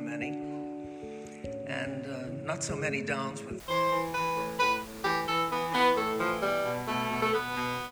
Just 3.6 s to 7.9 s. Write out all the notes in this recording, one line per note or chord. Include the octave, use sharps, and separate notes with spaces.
E3 C5
E3
E3 B4
A2
A2 B4
A2
E3 G4
E3 A4
E3 B3
E3 B3
A2 A3
E3 F3
B2 G3
B2
B2 A3
B2
A3
B2 B3
B2